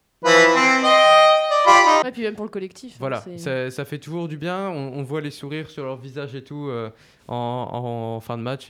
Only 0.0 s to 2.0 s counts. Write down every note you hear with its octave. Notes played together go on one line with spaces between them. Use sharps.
E3 F3 B4
C4
D#5 G5
D5
F4 G4 B5
D#4